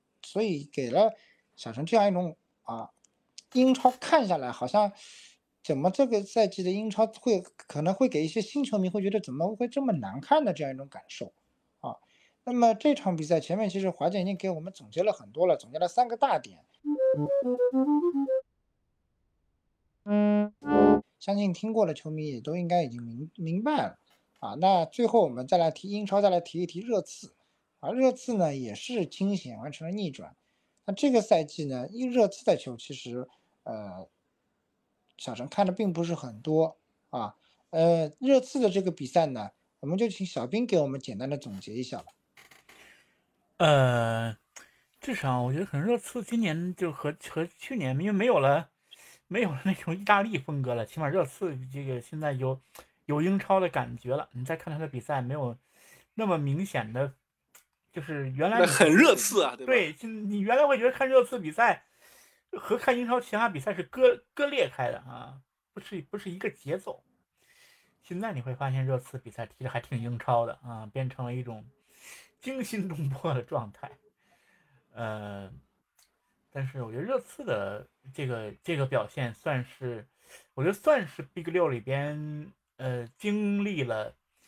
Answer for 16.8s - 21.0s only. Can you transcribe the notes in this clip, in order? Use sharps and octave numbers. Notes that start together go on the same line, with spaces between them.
D4
C5
D3
C#5
B3
B4
C4
D4
F4
C#4
C5
G#3
D2 G#2 D3 D4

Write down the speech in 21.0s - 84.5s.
相信听过的球迷也都应该已经明明白了啊。那最后我们再来提英超，再来提一提热刺啊，热刺呢也是惊险完成了逆转。那这个赛季呢，因热刺的球其实呃，小陈看的并不是很多啊，呃，热刺的这个比赛呢。我们就请小兵给我们简单的总结一下吧。呃，至少我觉得可能热刺今年就和和去年因为没有了没有了那种意大利风格了，起码热刺这个现在有有英超的感觉了。你再看他的比赛，没有那么明显的，就是原来很热刺啊，对对，你原来会觉得看热刺比赛和看英超其他比赛是割割裂开的啊，不是不是一个节奏。现在你会发现热刺比赛踢的还挺英超的啊，变成了一种惊心动魄的状态。呃，但是我觉得热刺的这个这个表现算是，我觉得算是 Big 六里边呃经历了